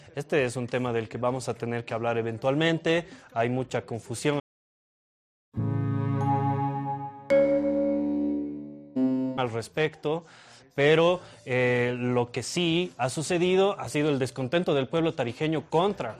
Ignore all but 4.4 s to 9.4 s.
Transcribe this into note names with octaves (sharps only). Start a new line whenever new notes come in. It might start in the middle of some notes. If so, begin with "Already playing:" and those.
A2 C#3 E3
G#5
D2 C#5
C3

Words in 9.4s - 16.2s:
al respecto, pero eh, lo que sí ha sucedido ha sido el descontento del pueblo tarijeño contra